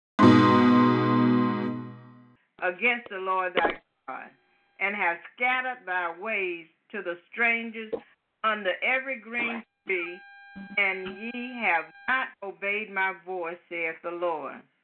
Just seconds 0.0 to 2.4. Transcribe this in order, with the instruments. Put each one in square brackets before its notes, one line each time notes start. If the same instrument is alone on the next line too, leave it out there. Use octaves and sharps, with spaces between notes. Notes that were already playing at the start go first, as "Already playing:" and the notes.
[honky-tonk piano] G#2 B2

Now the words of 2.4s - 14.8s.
against the Lord thy God, and have scattered thy ways to the strangers under every green tree, and ye have not obeyed my voice, saith the Lord.